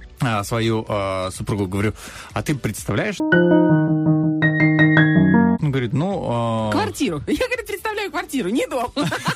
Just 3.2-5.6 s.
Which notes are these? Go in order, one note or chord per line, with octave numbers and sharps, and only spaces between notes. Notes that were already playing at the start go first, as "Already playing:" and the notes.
Already playing: D#4
F3 F#6
D#4
D#3
D#3
D#3
D#3
D#3 A#6
D#3 C7
D#3 A#6
D#3 G#6
F#2
A#3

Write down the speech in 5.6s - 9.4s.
Ну, говорит, ну... а, Квартиру. Я, говорит, представляю квартиру, не дом.